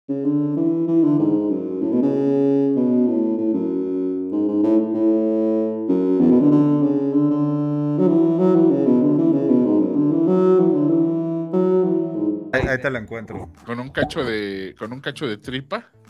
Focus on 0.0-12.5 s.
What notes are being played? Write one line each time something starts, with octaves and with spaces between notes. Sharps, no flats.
C#3
D3
E3
E3
D3
G#2
F#2
A2
B2
C#3
B2
A2
A2
F#2
G#2
G#2
A2
A2
F#2
E2
B2
D3
D3
C#3
D3
D3
F#3
E3
F#3
E3
C#3
B2
D3
E3
C#3
B2
G#2
F#2
D3
E3
F#3
E3
D3
E3
F#3
E3
G#2